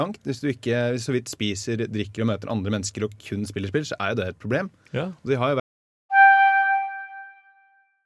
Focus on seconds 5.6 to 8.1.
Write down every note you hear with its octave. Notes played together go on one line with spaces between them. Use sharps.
G5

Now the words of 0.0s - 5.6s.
langt. Hvis du ikke hvis du så vidt spiser, drikker og møter andre mennesker og kun spiller spill, så er jo det et problem. Ja, Og de har jo